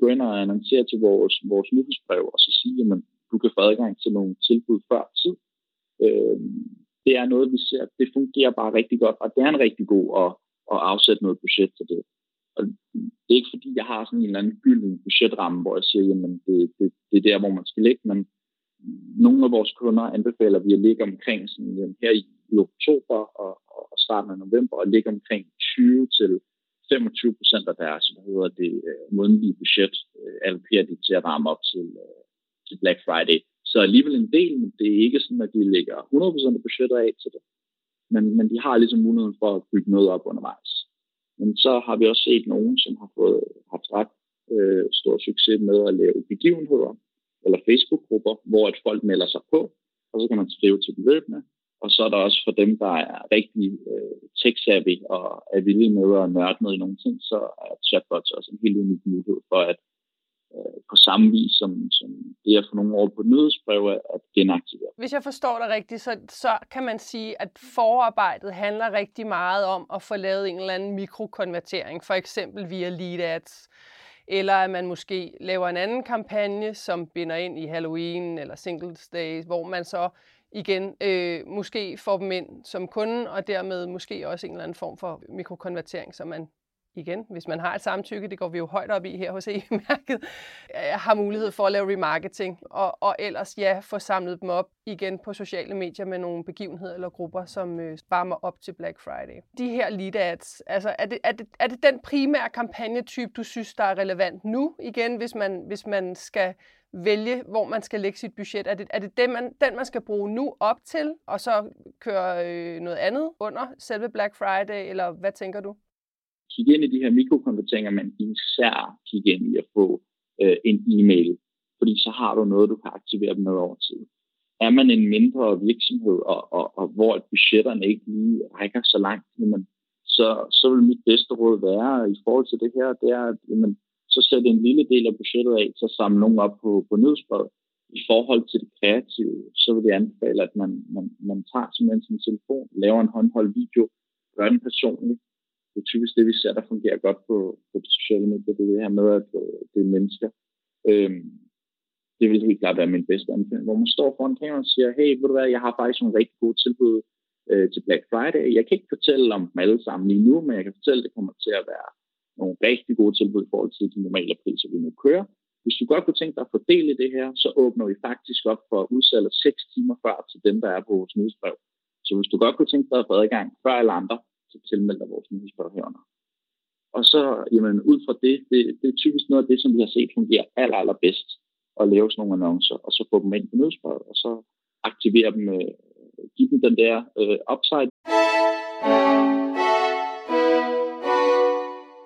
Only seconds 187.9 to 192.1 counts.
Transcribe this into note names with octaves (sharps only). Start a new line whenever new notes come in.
E4 A4 E5 A5
A3 C#4 G4
F#4 A4 E5
B3 E4 B4
D4 F#4 B4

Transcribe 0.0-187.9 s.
gå ind og annoncere til vores, vores nyhedsbrev og så sige, jamen, du kan få adgang til nogle tilbud før tid. Øh, det er noget, vi ser, det fungerer bare rigtig godt, og det er en rigtig god at, at afsætte noget budget til det. Og det er ikke fordi, jeg har sådan en eller anden gylden budgetramme, hvor jeg siger, jamen det, det, det er der, hvor man skal ligge, men nogle af vores kunder anbefaler vi at ligge omkring sådan, jamen, her i, i oktober og, og starten af november, og ligge omkring 20 til 25 procent af deres hvad hedder det, øh, månedlige budget øh, allokerer de til at varme op til, øh, til Black Friday. Så alligevel en del, men det er ikke sådan, at de lægger 100 procent af budgettet af til det. Men, men de har ligesom muligheden for at bygge noget op undervejs. Men så har vi også set nogen, som har fået, haft ret øh, stor succes med at lave begivenheder eller Facebook-grupper, hvor at folk melder sig på, og så kan man skrive til dem løbende. Og så er der også for dem, der er rigtig øh, tech-savvy og er villige med at nørde noget i nogle ting, så er chatbots også en helt unik mulighed for at øh, på samme vis som, som det er for nogle år på nyhedsbreve, at genaktivere. Hvis jeg forstår dig rigtigt, så, så kan man sige, at forarbejdet handler rigtig meget om at få lavet en eller anden mikrokonvertering, for eksempel via lead ads, eller at man måske laver en anden kampagne, som binder ind i Halloween eller Singles Day, hvor man så igen øh, måske får dem ind som kunde, og dermed måske også en eller anden form for mikrokonvertering, så man igen, hvis man har et samtykke, det går vi jo højt op i her hos E-mærket, øh, har mulighed for at lave remarketing, og, og ellers ja, få samlet dem op igen på sociale medier med nogle begivenheder eller grupper, som øh, varmer op til Black Friday. De her lead ads, altså er det, er, det, er det den primære kampagnetype, du synes, der er relevant nu igen, hvis man, hvis man skal vælge, hvor man skal lægge sit budget? Er det, er det den, man, den, man skal bruge nu op til, og så køre øh, noget andet under selve Black Friday, eller hvad tænker du? Kig ind i de her mikrokonverteringer, men især kig ind i at få øh, en e-mail, fordi så har du noget, du kan aktivere dem med over tid. Er man en mindre virksomhed, og, og, og hvor budgetterne ikke lige rækker så langt, jamen, så, så vil mit bedste råd være i forhold til det her, det er, at jamen, så sætte en lille del af budgettet af, så samle nogen op på, på nyhedsbrevet. I forhold til det kreative, så vil jeg anbefale, at man, man, man tager simpelthen sin telefon, laver en håndholdt video, gør den personligt, det er typisk det, vi ser, der fungerer godt på, på de sociale medier, det er det her med, at øh, det er mennesker. Øhm, det vil helt klart være min bedste anbefaling, hvor man står foran kameraet og siger, hey, ved du hvad, jeg har faktisk nogle rigtig gode tilbud øh, til Black Friday. Jeg kan ikke fortælle om dem alle sammen lige nu, men jeg kan fortælle, at det kommer til at være nogle rigtig gode tilbud i forhold til de normale priser, vi nu kører. Hvis du godt kunne tænke dig at fordele det her, så åbner vi faktisk op for udsalget 6 timer før til dem, der er på vores nyhedsbrev. Så hvis du godt kunne tænke dig at få adgang før alle andre, så tilmelder vores nyhedsbrev herunder. Og så, jamen, ud fra det, det, det er typisk noget af det, som vi har set fungerer aller, allerbedst, at lave sådan nogle annoncer, og så få dem ind på nyhedsbrevet, og så aktivere dem, øh, give dem den der øh, upside